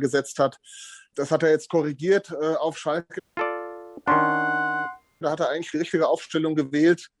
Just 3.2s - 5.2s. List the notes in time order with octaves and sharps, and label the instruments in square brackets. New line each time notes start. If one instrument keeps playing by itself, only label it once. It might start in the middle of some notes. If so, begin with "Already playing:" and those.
[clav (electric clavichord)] F4 A4 D5
[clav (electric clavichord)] D#3 C#4 D4 [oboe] F#5 [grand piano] C6